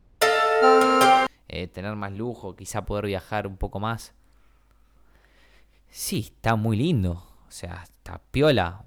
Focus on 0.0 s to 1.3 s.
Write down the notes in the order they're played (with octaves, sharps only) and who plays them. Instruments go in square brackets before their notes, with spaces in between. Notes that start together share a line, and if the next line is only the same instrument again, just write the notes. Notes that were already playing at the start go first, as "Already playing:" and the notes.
[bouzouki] A4 D#5 F5
[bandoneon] C4 F6
[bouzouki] A#3
G4 C5 G5